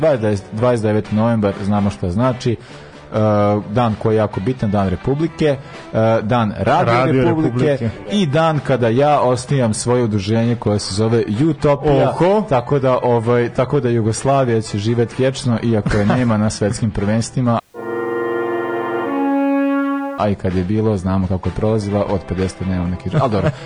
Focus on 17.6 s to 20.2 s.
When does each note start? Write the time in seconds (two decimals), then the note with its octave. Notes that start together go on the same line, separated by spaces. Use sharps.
17.76 A2 C3 F4 A#4
19.05 C#4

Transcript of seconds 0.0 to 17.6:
29, 29. novembar, znamo šta znači, dan koji je jako bitan, dan Republike, uh, dan Radio, Radio Republike, Republike. i dan kada ja osnijam svoje udruženje koje se zove Utopia. Oho. Tako da ovaj tako da Jugoslavija će živeti vječno iako je nema na svetskim prvenstvima,